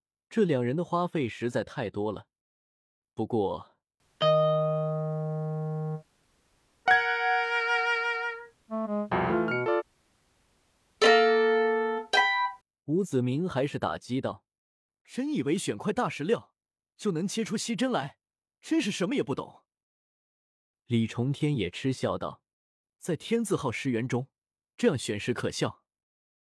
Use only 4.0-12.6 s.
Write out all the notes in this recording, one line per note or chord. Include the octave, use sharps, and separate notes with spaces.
D#3 D#5
A#4 F#5 G#6
A3
G#3
C2 F2 B2
E3 A3 F4
B2 F6 C#7
F4 A4 D5
A#3 C#4 A4
G5 G#5 B5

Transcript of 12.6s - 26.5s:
吴子明还是打击道：“真以为选块大石料就能切出稀针来？真是什么也不懂。”李重天也嗤笑道：“在天字号石园中，这样选石可笑。”